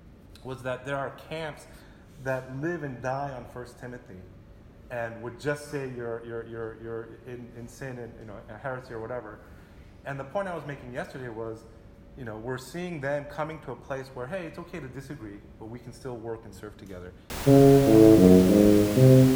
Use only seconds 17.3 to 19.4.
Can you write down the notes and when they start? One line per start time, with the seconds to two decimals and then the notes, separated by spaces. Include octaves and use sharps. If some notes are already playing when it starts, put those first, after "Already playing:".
17.47 C#3
17.87 A2
18.17 F#2
18.49 G#2
18.96 C3